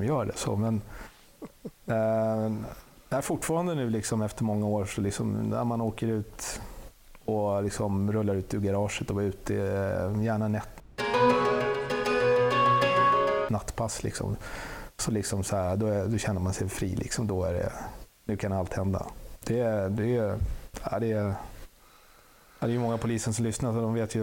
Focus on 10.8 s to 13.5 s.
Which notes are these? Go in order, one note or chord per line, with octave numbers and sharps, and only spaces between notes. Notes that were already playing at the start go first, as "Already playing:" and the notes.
G#3 A#3 A#4
B2 B3 B4
C#3 F#3 F#4
G#3
C#3
C#3
G#3 B3 B4
G#3 B3 B4
B2
B2
B2 C#4 C#5
B2
F#3 C#4 C#5
F#3
G#3
G#3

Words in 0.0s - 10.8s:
gör det så. Men, eh, fortfarande nu liksom, efter många år, så liksom, när man åker ut och liksom rullar ut ur garaget och är ute, eh, gärna natt,